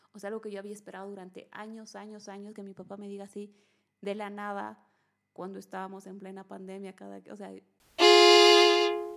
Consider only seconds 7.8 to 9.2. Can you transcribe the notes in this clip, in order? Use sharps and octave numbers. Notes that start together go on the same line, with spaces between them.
F4 G#4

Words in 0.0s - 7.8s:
o sea, algo que yo había esperado durante años, años, años, que mi papá me diga así de la nada, cuando estábamos en plena pandemia, cada, o sea,